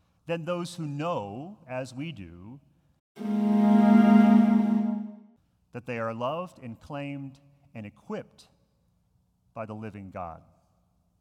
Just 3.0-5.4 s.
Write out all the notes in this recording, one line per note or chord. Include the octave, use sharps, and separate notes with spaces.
G#3 A#3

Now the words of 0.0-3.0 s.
than those who know, as we do,